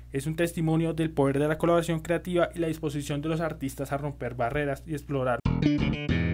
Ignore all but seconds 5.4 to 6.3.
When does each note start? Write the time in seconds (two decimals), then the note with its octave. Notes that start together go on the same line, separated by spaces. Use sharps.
5.45 E1
5.62 D3 D4
5.78 F1 D2 C#3
5.93 D3
6.09 E2 G#2 B2